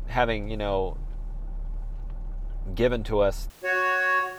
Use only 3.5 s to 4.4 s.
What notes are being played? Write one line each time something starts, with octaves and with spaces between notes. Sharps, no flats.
F#4 C#5